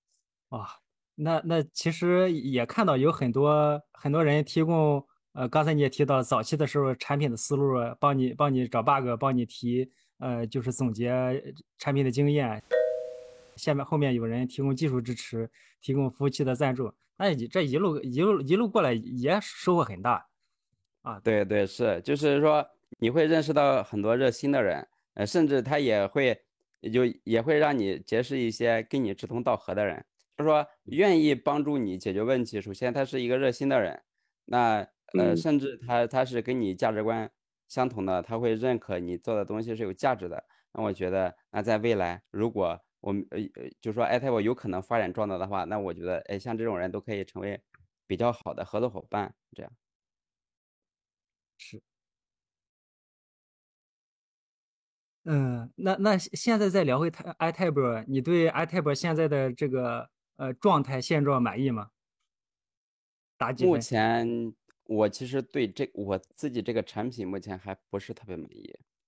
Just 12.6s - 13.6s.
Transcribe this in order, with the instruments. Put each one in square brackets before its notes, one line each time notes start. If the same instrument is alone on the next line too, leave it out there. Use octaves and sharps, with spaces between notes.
[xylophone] B4 C5 D#5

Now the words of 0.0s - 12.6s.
啊，那那其实也看到有很多很多人提供，呃，刚才你也提到早期的时候产品的思路，帮你帮你找 bug，帮你提，呃，就是总结产品的经验。